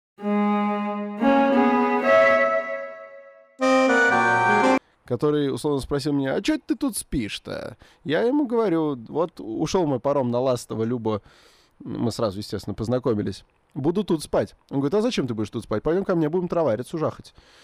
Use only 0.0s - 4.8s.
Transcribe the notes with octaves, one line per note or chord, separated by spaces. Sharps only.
G#3
A#3 C#4
B3 G#4
C#5 E5
C4 D#5
A#3 B4 D5 F#5
A#2 F#3 G4 G5
G#3
C4 D4 G4 C5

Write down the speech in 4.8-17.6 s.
который условно спросил меня, а что ты тут спишь-то? Я ему говорю, вот ушел мой паром на Ластово, Люба, мы сразу, естественно, познакомились. Буду тут спать. Он говорит, а зачем ты будешь тут спать? Пойдем ко мне, будем траварицу жахать.